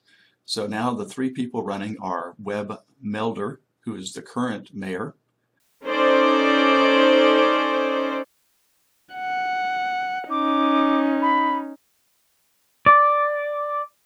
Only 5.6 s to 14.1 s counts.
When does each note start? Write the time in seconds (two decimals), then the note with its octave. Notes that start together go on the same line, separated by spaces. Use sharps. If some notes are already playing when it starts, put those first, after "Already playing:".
5.85 C#4 D#4 A4 C5 D5
9.14 F#5
10.30 C#4 D#4 D6
11.22 B5
12.86 D5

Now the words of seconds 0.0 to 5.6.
So now the three people running are Webb Melder, who is the current mayor,